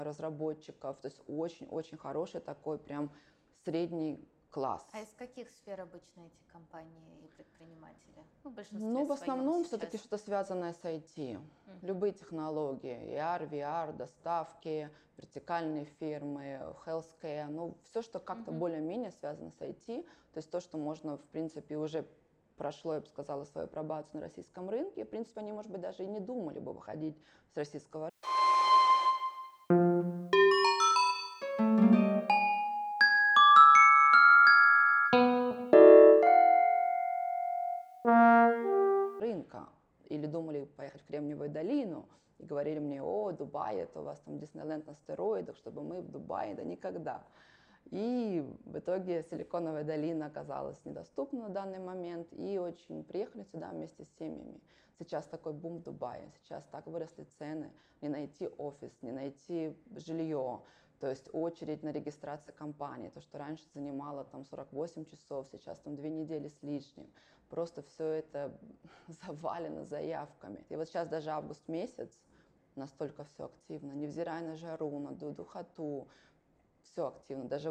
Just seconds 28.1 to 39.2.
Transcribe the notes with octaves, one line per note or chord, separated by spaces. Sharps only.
C6
F3
G4
C#6
A#5
E6
B5
C#5
A3
G3 A#3
G4 D#5
G#5
G#6
D6
E6
C#7
F6
G#6
B3
E4 F#4 A4 D5 D#5
F5 F#5
A#3
G4